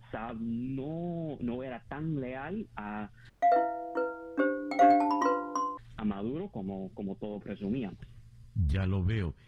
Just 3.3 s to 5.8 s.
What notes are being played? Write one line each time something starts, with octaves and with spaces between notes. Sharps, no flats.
F5
E4 B4 E5
E4 B4
D4 G4 C5
G5
D4 G4 C5 F5
G5
A5
B5
F4 B4 C6
C6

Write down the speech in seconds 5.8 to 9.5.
a Maduro como, como todos presumíamos. Ya lo veo.